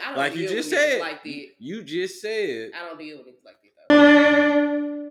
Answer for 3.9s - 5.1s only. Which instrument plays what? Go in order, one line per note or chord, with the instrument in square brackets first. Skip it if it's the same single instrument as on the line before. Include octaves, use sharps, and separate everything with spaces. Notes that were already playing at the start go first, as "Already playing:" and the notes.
Already playing: [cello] D4